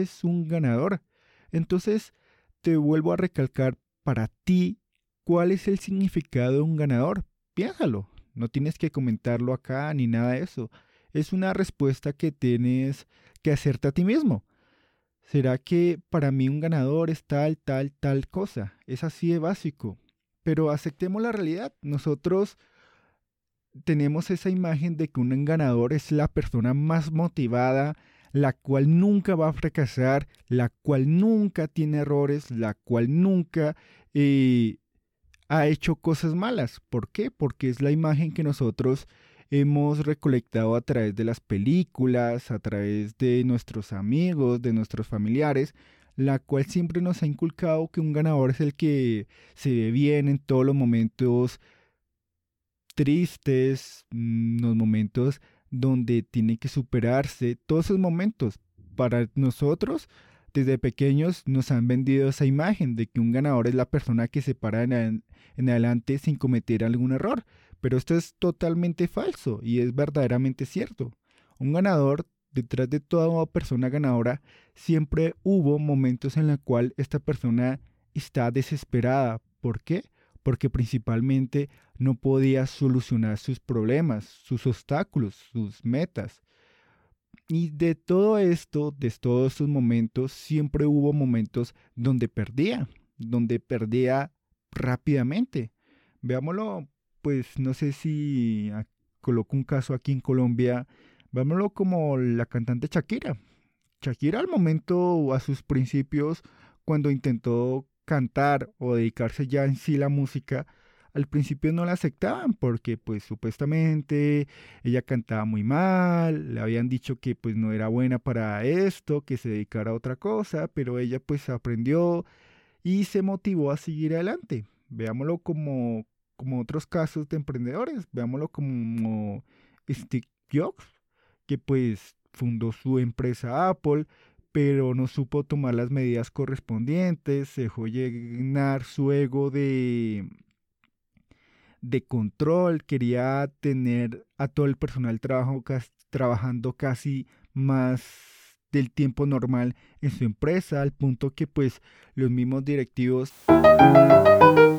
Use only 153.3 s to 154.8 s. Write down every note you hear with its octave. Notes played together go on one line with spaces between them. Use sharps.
D#2 E4
D#5
C#3 E3 G5
E5
G2 E5
D#5
D#3 B4
A#4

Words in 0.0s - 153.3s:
es un ganador. Entonces, te vuelvo a recalcar para ti cuál es el significado de un ganador. Piénsalo. No tienes que comentarlo acá ni nada de eso. Es una respuesta que tienes que hacerte a ti mismo. ¿Será que para mí un ganador es tal, tal, tal cosa? Es así de básico. Pero aceptemos la realidad. Nosotros tenemos esa imagen de que un ganador es la persona más motivada, la cual nunca va a fracasar, la cual nunca tiene errores, la cual nunca eh, ha hecho cosas malas. ¿Por qué? Porque es la imagen que nosotros hemos recolectado a través de las películas, a través de nuestros amigos, de nuestros familiares, la cual siempre nos ha inculcado que un ganador es el que se ve bien en todos los momentos tristes, mm, los momentos donde tiene que superarse, todos esos momentos. Para nosotros, desde pequeños nos han vendido esa imagen de que un ganador es la persona que se para en, adelante sin cometer algún error. Pero esto es totalmente falso y es verdaderamente cierto. Un ganador, detrás de toda persona ganadora, siempre hubo momentos en los cuales esta persona está desesperada. ¿Por qué? Porque principalmente no podía solucionar sus problemas, sus obstáculos, sus metas. Y de todo esto, de todos esos momentos, siempre hubo momentos donde perdía, donde perdía rápidamente. Veámoslo, pues no sé si coloco un caso aquí en Colombia, veámoslo como la cantante Shakira. Shakira al momento, a sus principios, cuando intentó cantar o dedicarse ya en sí la música, al principio no la aceptaban porque pues supuestamente ella cantaba muy mal, le habían dicho que pues no era buena para esto, que se dedicara a otra cosa, pero ella pues aprendió y se motivó a seguir adelante. Veámoslo como, como otros casos de emprendedores, veámoslo como Steve Jobs, que pues fundó su empresa Apple, pero no supo tomar las medidas correspondientes, se dejó llenar su ego de, de control, quería tener a todo el personal trabajo, trabajando casi más del tiempo normal en su empresa, al punto que pues los mismos directivos